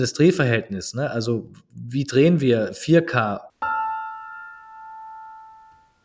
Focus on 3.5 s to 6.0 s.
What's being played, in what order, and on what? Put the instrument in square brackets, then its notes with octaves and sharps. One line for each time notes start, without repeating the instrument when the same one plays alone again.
[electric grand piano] A5 E6 F6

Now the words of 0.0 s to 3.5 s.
das Drehverhältnis? Ne? Also wie drehen wir 4K?